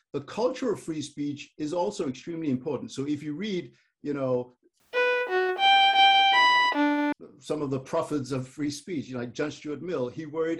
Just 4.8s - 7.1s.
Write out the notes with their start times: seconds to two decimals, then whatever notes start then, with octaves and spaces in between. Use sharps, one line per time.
4.94 B4
5.30 F#4
5.59 G5
5.96 G5
6.33 B5
6.75 D4